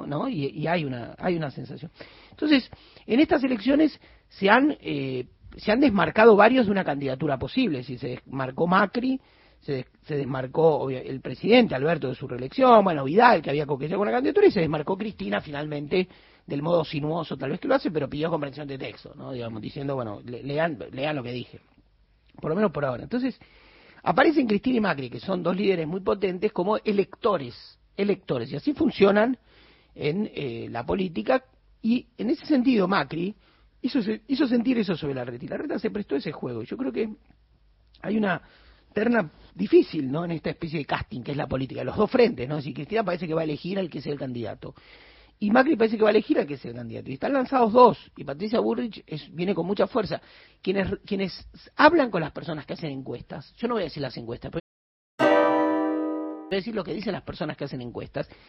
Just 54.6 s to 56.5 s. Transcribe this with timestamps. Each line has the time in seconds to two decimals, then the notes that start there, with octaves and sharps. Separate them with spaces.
55.19 A3 D#4 E4 G4 B4 D5